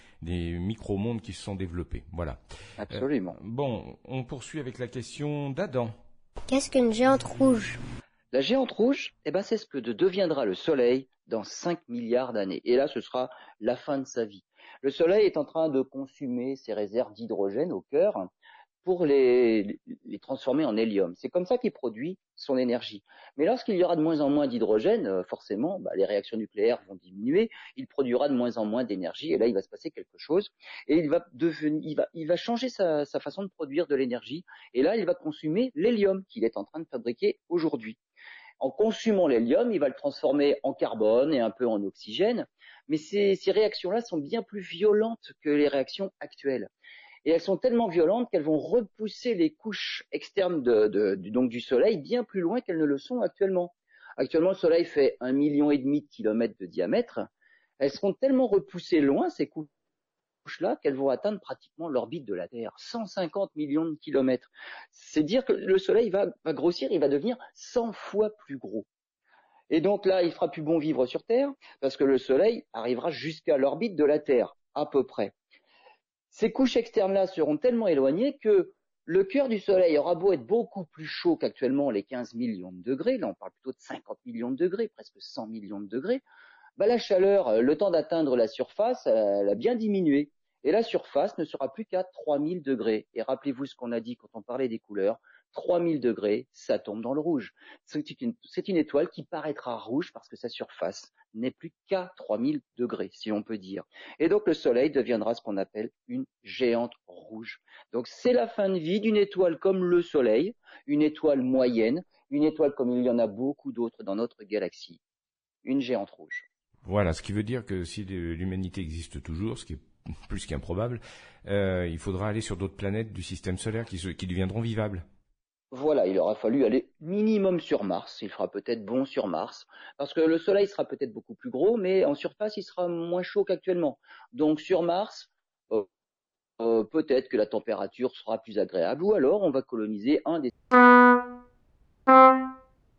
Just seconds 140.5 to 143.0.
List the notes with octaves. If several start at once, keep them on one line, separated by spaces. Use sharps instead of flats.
B3
C4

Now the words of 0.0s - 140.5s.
des micro-mondes qui se sont développés. Voilà. Absolument. Euh, bon, on poursuit avec la question d'Adam. Qu'est-ce qu'une géante rouge? La géante rouge, eh ben, c'est ce que deviendra le Soleil dans 5 milliards d'années. Et là, ce sera la fin de sa vie. Le Soleil est en train de consumer ses réserves d'hydrogène au cœur pour les, les transformer en hélium. C'est comme ça qu'il produit son énergie. Mais lorsqu'il y aura de moins en moins d'hydrogène, euh, forcément, bah, les réactions nucléaires vont diminuer, il produira de moins en moins d'énergie, et là, il va se passer quelque chose, et il va il va, il va changer sa, sa façon de produire de l'énergie, et là, il va consommer l'hélium qu'il est en train de fabriquer aujourd'hui. En consumant l'hélium, il va le transformer en carbone et un peu en oxygène, mais ces, ces réactions-là sont bien plus violentes que les réactions actuelles et elles sont tellement violentes qu'elles vont repousser les couches externes donc du Soleil bien plus loin qu'elles ne le sont actuellement. Actuellement, le Soleil fait un million et demi de kilomètres de diamètre. Elles seront tellement repoussées loin ces couches-là qu'elles vont atteindre pratiquement l'orbite de la Terre, 150 millions de kilomètres. C'est dire que le Soleil va, va grossir, il va devenir 100 fois plus gros. Et donc là, il fera plus bon vivre sur Terre parce que le Soleil arrivera jusqu'à l'orbite de la Terre, à peu près. Ces couches externes-là seront tellement éloignées que le cœur du Soleil aura beau être beaucoup plus chaud qu'actuellement les 15 millions de degrés, là on parle plutôt de 50 millions de degrés, presque 100 millions de degrés, bah la chaleur, euh, le temps d'atteindre la surface, elle a bien diminué. Et la surface ne sera plus qu'à 3000 degrés. Et rappelez-vous ce qu'on a dit quand on parlait des couleurs. 3000 degrés, ça tombe dans le rouge. C'est une, étoile qui paraîtra rouge parce que sa surface n'est plus qu'à 3000 degrés, si on peut dire. Et donc le Soleil deviendra ce qu'on appelle une géante rouge. Donc c'est la fin de vie d'une étoile comme le Soleil, une étoile moyenne, une étoile comme il y en a beaucoup d'autres dans notre galaxie, une géante rouge. Voilà, ce qui veut dire que si l'humanité existe toujours, ce qui est plus qu'improbable, euh, il faudra aller sur d'autres planètes du système solaire qui deviendront vivables. Voilà, il aura fallu aller minimum sur Mars. Il fera peut-être bon sur Mars, parce que le Soleil sera peut-être beaucoup plus gros, mais en surface, il sera moins chaud qu'actuellement. Donc sur Mars, euh, euh, peut-être que la température sera plus agréable, ou alors on va coloniser un des